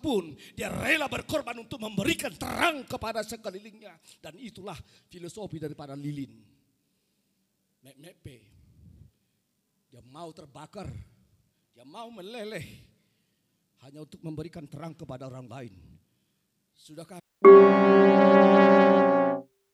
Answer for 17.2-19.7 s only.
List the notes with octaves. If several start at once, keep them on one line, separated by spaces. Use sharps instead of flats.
C3 F#3 G3 C#4 G4